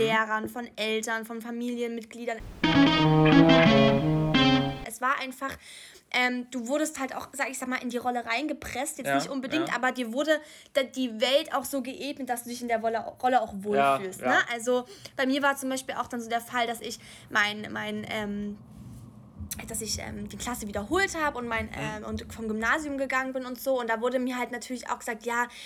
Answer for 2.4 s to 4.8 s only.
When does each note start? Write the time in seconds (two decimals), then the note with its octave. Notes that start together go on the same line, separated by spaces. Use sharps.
2.64 E3 D#4
2.76 C#4
2.87 D#4
2.98 D#3
3.32 E3 C#4
3.50 C4
3.66 C#3 A3
4.00 D#3
4.35 C#3 C4